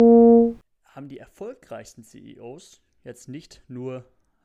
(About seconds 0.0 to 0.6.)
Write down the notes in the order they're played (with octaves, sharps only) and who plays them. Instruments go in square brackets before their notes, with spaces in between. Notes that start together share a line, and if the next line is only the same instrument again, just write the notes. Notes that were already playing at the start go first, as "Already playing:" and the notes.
Already playing: [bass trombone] A#3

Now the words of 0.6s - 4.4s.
haben die erfolgreichsten CEOs jetzt nicht nur